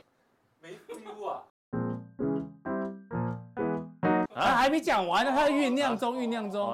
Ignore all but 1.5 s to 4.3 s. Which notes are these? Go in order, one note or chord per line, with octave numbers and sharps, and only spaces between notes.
A#2 F3 G#3 C4
C#3 E3 G#3 C#4
G3 C4 E4 G4
A#2 F3 A#3
E3 G#3 B3
F#3 A#3 D#4 F#4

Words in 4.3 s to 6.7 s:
他还没讲完呢，他在酝酿中，酝酿中。